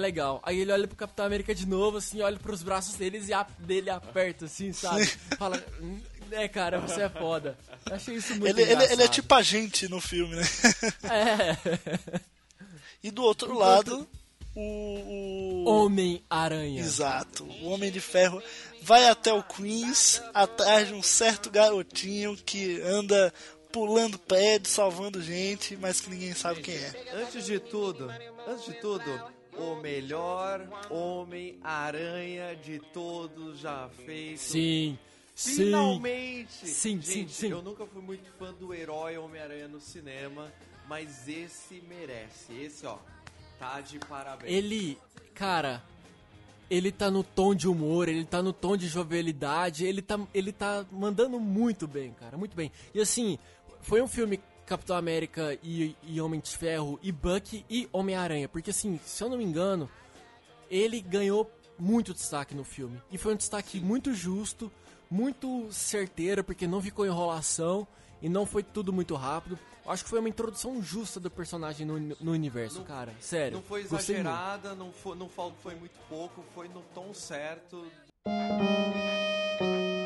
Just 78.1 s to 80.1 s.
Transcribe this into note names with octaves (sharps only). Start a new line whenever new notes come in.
G#3 F5
G#3
G3 D#5
D#5
F#3 D#5